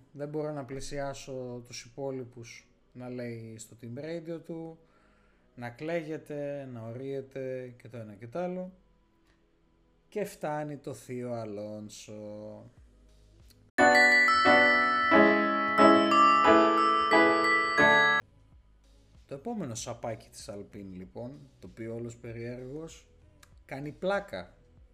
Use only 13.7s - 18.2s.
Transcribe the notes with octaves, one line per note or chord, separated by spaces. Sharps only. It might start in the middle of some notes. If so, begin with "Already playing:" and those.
B3 D4 F#4 A6
B6
B6
E6
B3 D4 F#4
G#3 C#4 E4
G#3 C#4 E4 E6
D6
A3 E4 G#4 B4 D6
E6
A3 E4 G#4 B4 B6
B6
D3 A3 D4 A4 G#6